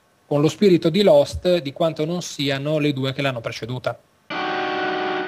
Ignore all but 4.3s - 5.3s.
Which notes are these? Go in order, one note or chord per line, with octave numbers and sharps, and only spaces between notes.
D4 D#4 F#4 G4